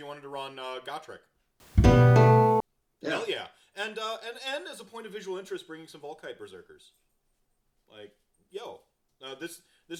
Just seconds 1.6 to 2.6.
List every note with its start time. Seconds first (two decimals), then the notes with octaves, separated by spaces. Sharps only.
1.78 A2
1.84 B2 G3 B3
2.16 A3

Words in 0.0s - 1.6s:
wanted to run uh, Gotrek.